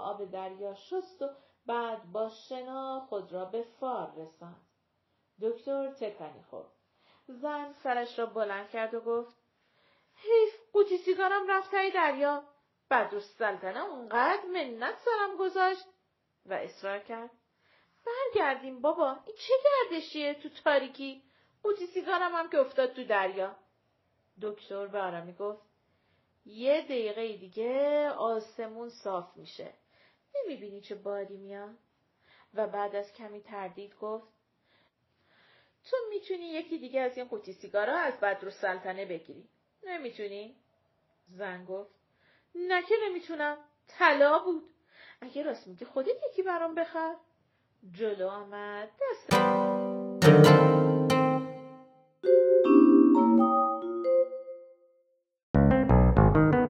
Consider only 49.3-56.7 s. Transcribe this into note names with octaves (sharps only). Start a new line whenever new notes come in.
G3 B3 C5 B5
D3 D#3 F3 F#3
C4 A4 C5 F5 B5
C4
F#4 G4 C5
B3 C#4 D4 E4 G4
A#3 E4 C#5 A#5
C#5 G5 D#6
F4
C5
C#2
C4
B1
G#1
D#3
B3